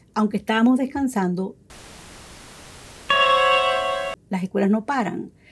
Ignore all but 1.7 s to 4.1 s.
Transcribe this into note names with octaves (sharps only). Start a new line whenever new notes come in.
C5 C#5 E5 F#5